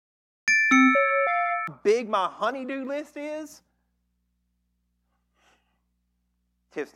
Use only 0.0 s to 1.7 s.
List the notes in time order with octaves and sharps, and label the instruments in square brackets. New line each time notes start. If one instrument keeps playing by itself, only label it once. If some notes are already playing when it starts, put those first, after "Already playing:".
[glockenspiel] A6 D7
[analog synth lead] C4 [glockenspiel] E6 C#7
[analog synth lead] C#5
F5